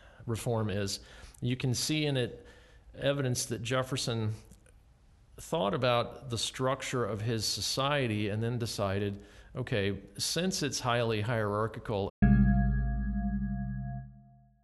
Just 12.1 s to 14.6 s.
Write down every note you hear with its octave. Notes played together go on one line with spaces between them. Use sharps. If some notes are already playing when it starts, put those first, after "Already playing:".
A1 C3 G3 G#3 F5 G#6